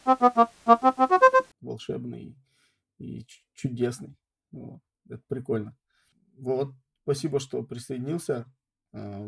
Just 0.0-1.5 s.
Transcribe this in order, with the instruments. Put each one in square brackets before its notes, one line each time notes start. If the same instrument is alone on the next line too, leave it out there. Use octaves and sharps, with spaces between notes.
[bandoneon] C4
B3
A#3
A#3
C4
C4
F#4
C5
C5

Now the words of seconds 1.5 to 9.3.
волшебный и чудесный. Вот. Это прикольно. Вот, спасибо, что присоединился. А,